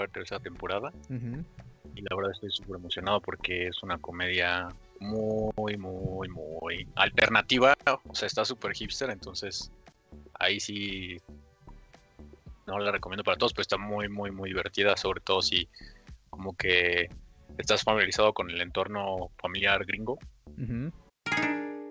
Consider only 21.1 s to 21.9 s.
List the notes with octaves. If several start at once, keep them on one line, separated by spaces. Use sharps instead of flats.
A#4
G#4
D#4
D4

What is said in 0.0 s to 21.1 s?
haber tercera temporada. Y la verdad estoy súper emocionado porque es una comedia muy, muy, muy alternativa. O sea, está súper hipster, entonces ahí sí no la recomiendo para todos, pero está muy, muy, muy divertida, sobre todo si como que estás familiarizado con el entorno familiar gringo,